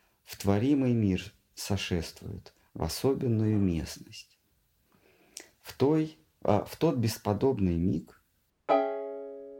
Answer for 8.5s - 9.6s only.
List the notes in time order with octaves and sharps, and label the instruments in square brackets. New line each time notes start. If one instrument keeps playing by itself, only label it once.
[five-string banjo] C#4 G#4 E5 G5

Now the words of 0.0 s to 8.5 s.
в творимый мир сошествует, в особенную местность. В, той, а, в тот бесподобный миг